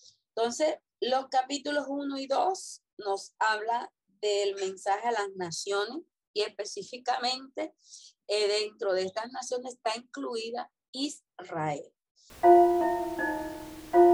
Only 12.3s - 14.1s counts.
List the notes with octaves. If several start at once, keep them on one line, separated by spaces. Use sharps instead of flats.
E4 F4 A4 C5 F5
E4 E5
D#4 E4 A4 C5 D#5
E4 F4 A4 C5 F5